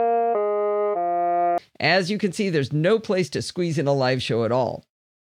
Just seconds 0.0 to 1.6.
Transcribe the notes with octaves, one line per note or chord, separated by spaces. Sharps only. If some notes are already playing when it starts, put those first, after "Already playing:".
Already playing: A#3
G#3
F3